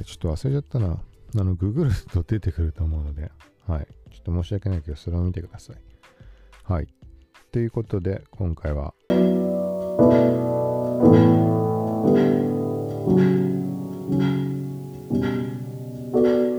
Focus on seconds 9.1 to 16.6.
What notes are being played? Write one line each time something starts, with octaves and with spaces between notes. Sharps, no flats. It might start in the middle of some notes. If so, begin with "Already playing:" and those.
Already playing: F#3 B3 E4 B4 D5
B2 A3 E4 B4 D5
A2 E3 B3
D3 G3 B3 E4
C#3 F#3 C#4
C#3 F#3 C#4
B2 G3 C#4
B3 F#4 A4 D5